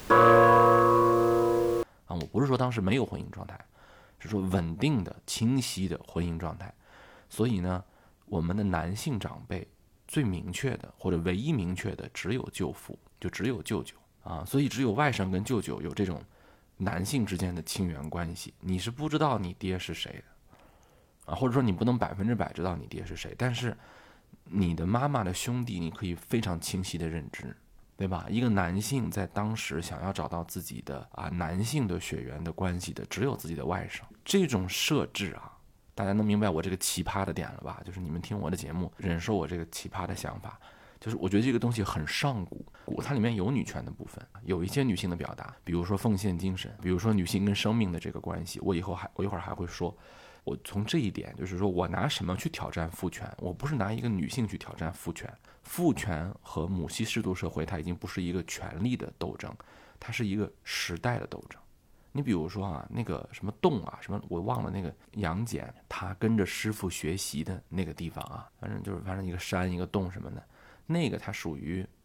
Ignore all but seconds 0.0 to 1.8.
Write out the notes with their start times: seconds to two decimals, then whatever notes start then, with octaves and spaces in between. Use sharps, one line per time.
0.10 A#2 B4 C#5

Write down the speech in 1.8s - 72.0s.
啊，我不是说当时没有婚姻状态，是说稳定的、清晰的婚姻状态，所以呢，我们的男性长辈。最明确的或者唯一明确的只有舅父，就只有舅舅啊，所以只有外甥跟舅舅有这种男性之间的亲缘关系。你是不知道你爹是谁的啊，或者说你不能百分之百知道你爹是谁，但是你的妈妈的兄弟你可以非常清晰的认知，对吧？一个男性在当时想要找到自己的啊男性的血缘的关系的，只有自己的外甥。这种设置啊。大家能明白我这个奇葩的点了吧？就是你们听我的节目，忍受我这个奇葩的想法。就是我觉得这个东西很上古，古它里面有女权的部分，有一些女性的表达，比如说奉献精神，比如说女性跟生命的这个关系。我以后还我一会儿还会说，我从这一点就是说我拿什么去挑战父权？我不是拿一个女性去挑战父权，父权和母系氏族社会它已经不是一个权力的斗争，它是一个时代的斗争。你比如说啊，那个什么洞啊，什么我忘了那个杨戬他跟着师傅学习的那个地方啊，反正就是反正一个山一个洞什么的，那个它属于